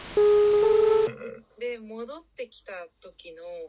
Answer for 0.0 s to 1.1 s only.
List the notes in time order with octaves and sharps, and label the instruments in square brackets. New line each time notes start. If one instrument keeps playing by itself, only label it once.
[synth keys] G#4
G#4
A4
G#4
A4